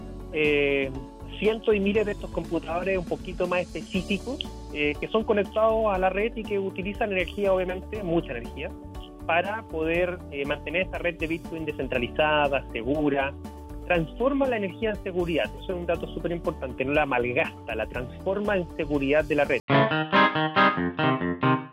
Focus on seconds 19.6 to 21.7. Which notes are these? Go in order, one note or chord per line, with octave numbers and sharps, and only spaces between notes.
C#3 E3 A3
D#3
G3 C4 D#4 G#4
D#3
G3 C4 D#4 G#4
F2
C3 D#3
F2
C3 D#3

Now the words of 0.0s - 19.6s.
eh, cientos y miles de estos computadores un poquito más específicos eh, que son conectados a la red y que utilizan energía, obviamente, mucha energía, para poder eh, mantener esta red de Bitcoin descentralizada, segura. Transforma la energía en seguridad, eso es un dato súper importante, no la malgasta, la transforma en seguridad de la red.